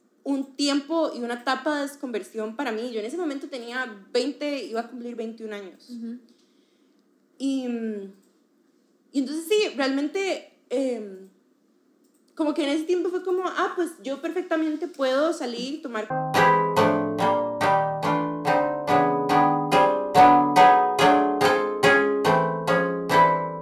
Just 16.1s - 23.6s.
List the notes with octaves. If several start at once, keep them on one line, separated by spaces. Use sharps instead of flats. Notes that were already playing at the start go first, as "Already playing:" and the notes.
Already playing: D#3 C4
E3 G#3 C4 E4 G4
A2 F3 A3 D4
A#2 G3 A#3
D#3 G3 A#3 D#4 G4
E3 A3 D4 F4
D3 G3 C4 D#4
C#3 E3 G#3 B3 D4
D#3 G#3 B3 D4
G3 C4 F4 G#4
D3 F#3 B3 D4
F#3 B3 D#4 G#4
F#3 A3 D4 F4 G#4
G#3 C4 F4 A4
G#3 C#4 F4 G#4
E3 A3 C4
F3 G#3 C#4
E3 G3 C4 E4 A4